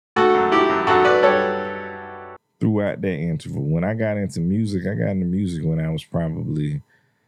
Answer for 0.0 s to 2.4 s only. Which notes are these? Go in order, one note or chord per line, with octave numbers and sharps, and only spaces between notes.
A3 F#4 A4
F#2
E4 G4
F#2
F#2 F#4 A4
F#2 B4 D5
G3 A4 C#5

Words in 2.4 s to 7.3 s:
throughout that interval. When I got into music, I got into music when I was probably